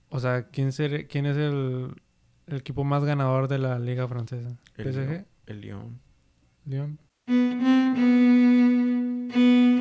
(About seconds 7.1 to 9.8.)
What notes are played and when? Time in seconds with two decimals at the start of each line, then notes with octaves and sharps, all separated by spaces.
7.28 B3
7.62 C4
7.96 B3
9.31 B3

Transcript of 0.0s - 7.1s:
O sea, ¿quién, ser- quién es el, el equipo más ganador de la liga francesa? El ¿PSG? Lyon. El Lyon. Lyon.